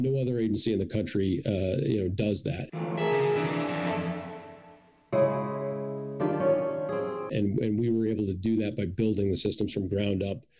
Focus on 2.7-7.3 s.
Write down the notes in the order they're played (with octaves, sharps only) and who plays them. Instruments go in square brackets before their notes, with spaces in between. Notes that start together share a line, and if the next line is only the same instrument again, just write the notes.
[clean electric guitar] E3 F3 A3
[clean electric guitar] G#4 A#4 [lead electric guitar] E5
[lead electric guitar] C#3
[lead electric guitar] E3 [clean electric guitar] D4 E4
[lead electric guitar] F2
[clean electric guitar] A4 E5
[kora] C#3 G#3 E4 G#4
D#3 D4 F4 G4
C#4
C4 G#4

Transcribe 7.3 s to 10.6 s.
And and we were able to do that by building the systems from ground up,